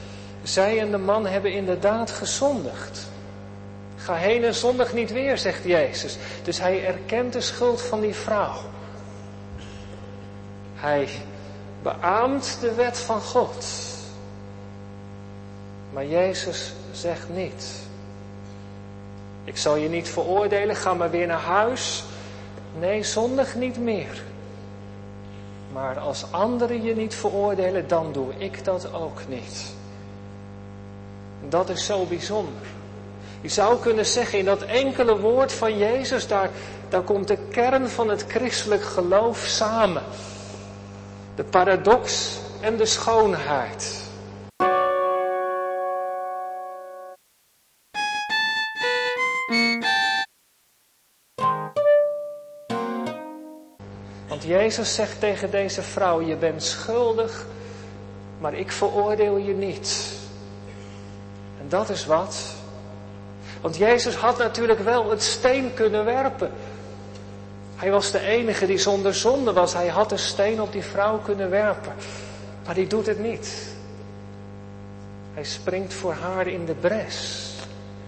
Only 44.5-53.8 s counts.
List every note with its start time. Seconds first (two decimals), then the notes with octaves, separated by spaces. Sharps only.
44.60 F#4 C#5 D5
47.95 G#5
48.30 A5
48.77 B4 A5
49.18 C6
49.49 A#3 C#7
49.83 G5 A5
51.38 D#3 G#3 C5
51.76 D5
52.70 F#3 A#3 C4
53.06 D#4